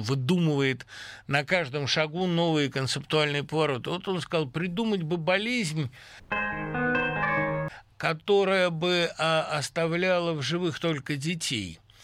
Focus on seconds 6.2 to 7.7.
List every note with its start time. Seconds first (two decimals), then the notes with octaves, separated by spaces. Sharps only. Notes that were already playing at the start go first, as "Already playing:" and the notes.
6.32 G#3 C5
6.52 D#3
6.74 B3
6.95 D#3 C5
7.16 G#3
7.23 D5
7.27 C#5
7.37 D#3